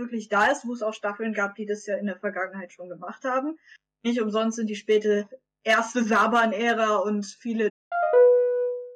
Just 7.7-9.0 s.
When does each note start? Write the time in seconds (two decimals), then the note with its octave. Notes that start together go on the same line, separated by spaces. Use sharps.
7.92 F5
8.02 D#5
8.13 B4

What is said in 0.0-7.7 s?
wirklich da ist, wo es auch Staffeln gab, die das ja in der Vergangenheit schon gemacht haben. Nicht umsonst sind die späte erste Saban-Ära und viele